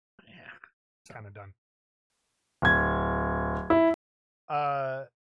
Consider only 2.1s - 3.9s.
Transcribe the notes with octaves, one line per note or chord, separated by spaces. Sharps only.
D1 G#6
E4